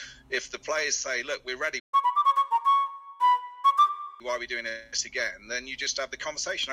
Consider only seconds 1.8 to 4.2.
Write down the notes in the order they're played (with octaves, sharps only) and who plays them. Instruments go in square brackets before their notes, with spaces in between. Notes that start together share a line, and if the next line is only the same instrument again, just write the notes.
[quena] C#6
B5
D6
C#6
C#6
A#5
C#6
B5
C#6
D6